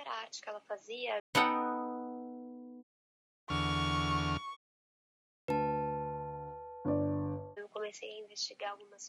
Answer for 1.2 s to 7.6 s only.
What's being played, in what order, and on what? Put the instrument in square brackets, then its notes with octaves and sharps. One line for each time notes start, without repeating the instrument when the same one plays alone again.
[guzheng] B3 D#4 A4 F#5 G5
[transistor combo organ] E2 D3 F6 [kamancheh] C#6
[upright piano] D2 [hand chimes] B4 A5
[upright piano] G1 D3 D5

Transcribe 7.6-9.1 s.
eu comecei a investigar algumas